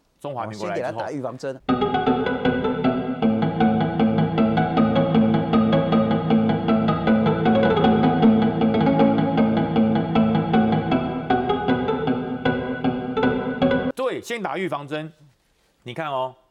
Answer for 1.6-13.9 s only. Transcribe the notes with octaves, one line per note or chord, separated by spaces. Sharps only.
B2 D#5
G#4
F#4
B2 A4
B4
B2 B4
A4
B2 E5
A2
E3
A2 F#5
E3
A2
E3
A2 E5
E3 F#5
A2 D#5
E3 C#5
A2
E3
A2 D#5
E3 C#5
A2 D#5
E3
A2
E3
A2 E5
E3 D#5
A2 B4
E3 A4
A2 F#4
C#5
E3 B4
A4
G#4
A2 F#4
E3 B3
A2 A3
E3
A2
A3
E3
C#4
A2 C#4
E3
A2 D#4
E3
A2
E3
A2 E4
E3
A2 F#4
E3
B2 E4
B2 F#4
G#4
B2 B4
A4
B2
B2 B4
B2
A4
B2 B4
B2 C#5
B4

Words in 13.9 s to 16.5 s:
对，先打预防针。你看哦。